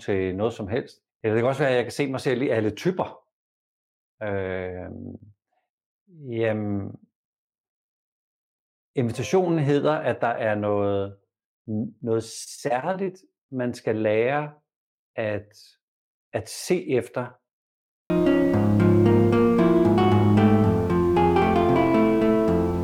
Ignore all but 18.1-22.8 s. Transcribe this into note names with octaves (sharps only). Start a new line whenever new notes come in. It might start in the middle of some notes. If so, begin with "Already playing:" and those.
Already playing: F3 D#4
C#4
G#2
F3
A#3
A#3
F3 E4
G#2
F#4
G#2
A3 G4
F2
F3
F2 G#4
G4
A3
F4
C3
E4
A3
A3
F2